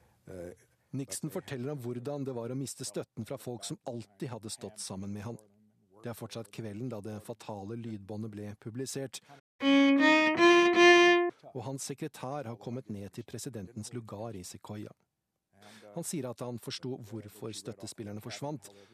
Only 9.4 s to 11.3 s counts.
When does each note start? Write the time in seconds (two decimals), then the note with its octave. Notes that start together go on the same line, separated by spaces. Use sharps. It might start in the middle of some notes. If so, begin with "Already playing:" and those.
9.62 C#4
10.00 D#4
10.39 F4
10.77 F4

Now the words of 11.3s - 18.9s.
og hans sekretær har kommet ned til presidentens lugar i Sequoia. Han sier at han forsto hvorfor støttespillerne forsvant,